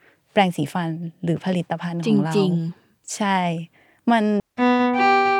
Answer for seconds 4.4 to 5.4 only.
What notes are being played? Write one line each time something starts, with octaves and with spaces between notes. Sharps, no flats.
B3
G4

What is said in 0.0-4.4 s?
แปรงสีฟันหรือผลิตภัณฑ์ของเราจริงใช่มัน